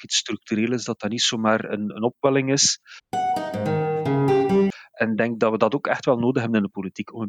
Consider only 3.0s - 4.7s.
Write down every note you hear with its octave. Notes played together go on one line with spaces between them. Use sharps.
F#5
D#4
G#2
D#3
C#3
G4
G3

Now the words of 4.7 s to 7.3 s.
En denk dat we dat ook echt wel nodig hebben in de politiek, om een